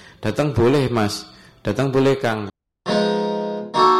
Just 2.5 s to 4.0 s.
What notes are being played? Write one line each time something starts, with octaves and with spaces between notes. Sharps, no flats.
F3 G#3 B3 D#4
A#3 D#4 F#4 A4